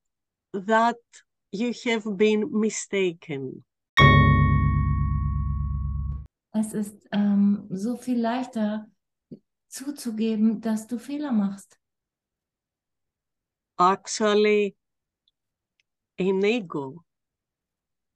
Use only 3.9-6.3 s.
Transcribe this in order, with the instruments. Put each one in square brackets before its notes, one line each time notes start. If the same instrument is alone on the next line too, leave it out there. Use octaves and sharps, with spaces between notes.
[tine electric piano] G1 C#2 C#6 A#6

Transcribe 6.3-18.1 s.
es ist ähm, so viel leichter zuzugeben, dass du Fehler machst. Actually, in ego,